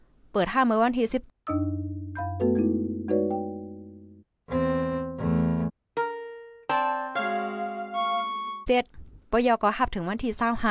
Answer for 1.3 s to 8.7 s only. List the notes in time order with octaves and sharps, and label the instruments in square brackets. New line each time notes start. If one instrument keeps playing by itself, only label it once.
[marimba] F#2 D4 D#4 D#5 D#6 E6
F#2 F5 B5 G6
A3 B3 F#4 A4 B4
G#3 A3 D#4 E4
G#3 D#4 F#4 B4 C#5 D5
G5
[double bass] E2 C4
E2 A3
[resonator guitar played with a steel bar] A#4
[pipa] C4 [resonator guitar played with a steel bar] D5 A5
[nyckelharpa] G#3 F#4 [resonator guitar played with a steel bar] C#5 [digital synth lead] F5
[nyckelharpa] C#6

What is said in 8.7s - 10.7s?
17ปยก็หับถึงวันที่